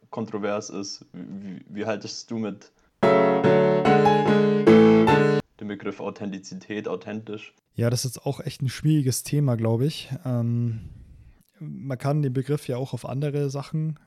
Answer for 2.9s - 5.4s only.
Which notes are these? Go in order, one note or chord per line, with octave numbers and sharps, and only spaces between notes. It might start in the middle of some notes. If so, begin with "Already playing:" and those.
C#3 F#3 A3 E5
D3 F#3 A3
D3 G#3 F#5
G#5
D3 G#3
A2 E3 A3
D3 G#3 A5